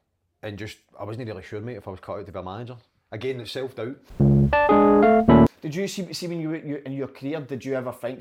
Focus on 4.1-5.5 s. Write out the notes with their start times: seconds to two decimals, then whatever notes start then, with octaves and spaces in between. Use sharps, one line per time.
4.20 C#2
4.53 D5 A5
4.69 G#3 D4 G#4
5.03 A3 F5
5.28 D#2 A#2 A3 C#4 A4 B5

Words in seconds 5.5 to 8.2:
Did you see, see when you were you, in your career, did you ever think